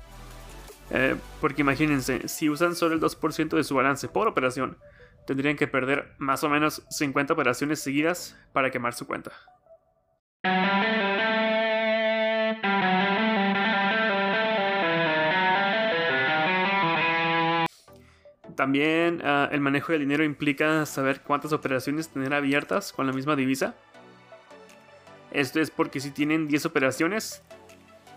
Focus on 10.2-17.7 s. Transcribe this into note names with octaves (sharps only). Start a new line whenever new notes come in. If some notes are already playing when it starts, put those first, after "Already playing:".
F#3
G3
A3
G3
A3
G3
F#3
G3
A3
G3
G3
A3
G3
A3
G3
A3
G3
E3
D#3
F#3
G3
A3
E3
C3
D#3
F#3
G3
E3
D#3
E3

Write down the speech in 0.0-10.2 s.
Eh, porque imagínense, si usan solo el 2% de su balance por operación, tendrían que perder más o menos 50 operaciones seguidas para quemar su cuenta.